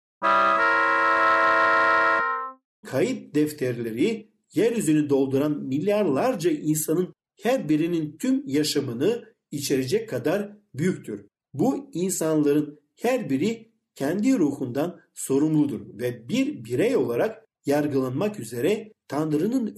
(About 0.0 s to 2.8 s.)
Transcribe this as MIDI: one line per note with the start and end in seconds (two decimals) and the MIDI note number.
0.23 0.51 55
0.23 2.18 64
0.23 2.18 73
0.23 2.18 76
0.23 0.56 87
0.59 2.50 60
0.59 2.43 70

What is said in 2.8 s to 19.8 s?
kayıt defterleri yeryüzünü dolduran milyarlarca insanın her birinin tüm yaşamını içerecek kadar büyüktür. Bu insanların her biri kendi ruhundan sorumludur ve bir birey olarak yargılanmak üzere Tanrı'nın